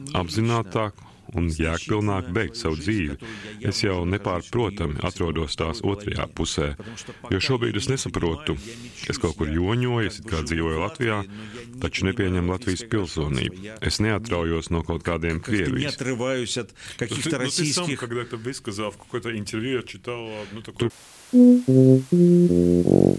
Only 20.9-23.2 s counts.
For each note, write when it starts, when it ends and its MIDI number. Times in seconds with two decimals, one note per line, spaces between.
21.34 21.55 59
21.68 21.95 48
22.12 22.46 53
22.49 22.80 41
22.85 23.09 30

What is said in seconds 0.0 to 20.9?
apzinātāk un jēgpilnāk beigt savu dzīvi. Es jau nepārprotami atrodos tās otrajā pusē, jo šobrīd es nesaprotu. Es kaut kur joņoju, es it kā dzīvoju Latvijā, taču nepieņemu Latvijas pilsonību. Es neatraujos no kaut kādiem как-то не Krievijas. отрываюсь от Ну, ты, каких-то ну, ты сам российских... когда-то высказал в какое-то интервью, я читал одну такую...